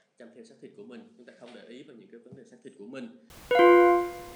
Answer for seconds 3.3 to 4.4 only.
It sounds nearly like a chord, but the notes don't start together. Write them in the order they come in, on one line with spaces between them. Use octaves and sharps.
B4 F5 F4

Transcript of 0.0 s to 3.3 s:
chăm theo xác thịt của mình. Chúng ta không để ý vào những cái vấn đề xác thịt của mình.